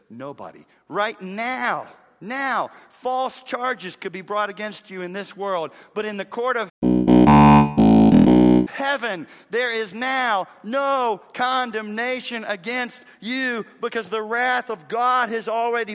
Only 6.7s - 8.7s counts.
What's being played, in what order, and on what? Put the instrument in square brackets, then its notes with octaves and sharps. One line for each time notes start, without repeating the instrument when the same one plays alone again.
[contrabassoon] B1
B1
D2
A1
E1
B1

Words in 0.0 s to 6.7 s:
Nobody. Right now now. False charges could be brought against you in this world, but in the court of